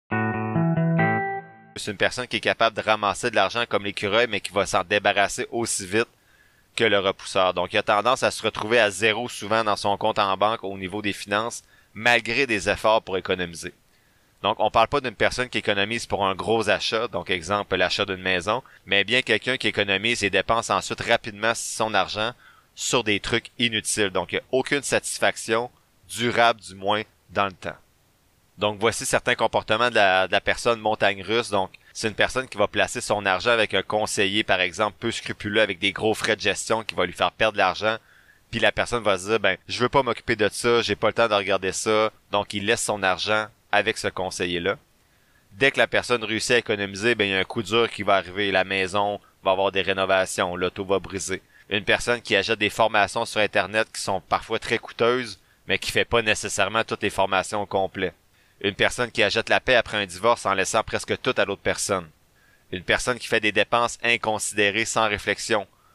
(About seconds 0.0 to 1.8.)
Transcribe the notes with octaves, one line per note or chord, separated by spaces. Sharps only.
A2 F#4
A2
E3
E3
A2 G4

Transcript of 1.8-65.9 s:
C'est une personne qui est capable de ramasser de l'argent comme l'écureuil, mais qui va s'en débarrasser aussi vite que le repousseur. Donc, il a tendance à se retrouver à zéro souvent dans son compte en banque au niveau des finances, malgré des efforts pour économiser. Donc, on parle pas d'une personne qui économise pour un gros achat, donc exemple l'achat d'une maison, mais bien quelqu'un qui économise et dépense ensuite rapidement son argent sur des trucs inutiles. Donc, il n'y a aucune satisfaction, durable du moins, dans le temps. Donc, voici certains comportements de la, de la personne montagne russe. Donc, c'est une personne qui va placer son argent avec un conseiller, par exemple, peu scrupuleux avec des gros frais de gestion qui va lui faire perdre l'argent. Puis la personne va se dire, ben, je veux pas m'occuper de ça, j'ai pas le temps de regarder ça. Donc, il laisse son argent avec ce conseiller-là. Dès que la personne réussit à économiser, ben, il y a un coup dur qui va arriver. La maison va avoir des rénovations, l'auto va briser. Une personne qui achète des formations sur Internet qui sont parfois très coûteuses, mais qui fait pas nécessairement toutes les formations au complet. Une personne qui achète la paix après un divorce en laissant presque tout à l'autre personne. Une personne qui fait des dépenses inconsidérées sans réflexion.